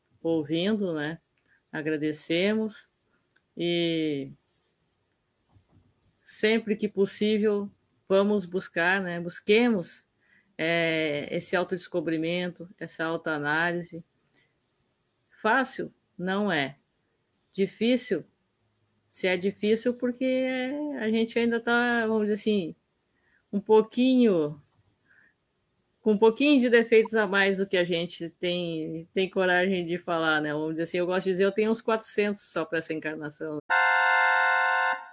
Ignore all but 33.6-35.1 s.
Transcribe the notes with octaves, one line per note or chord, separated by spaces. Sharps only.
C5 F5 F#5 A5 A#5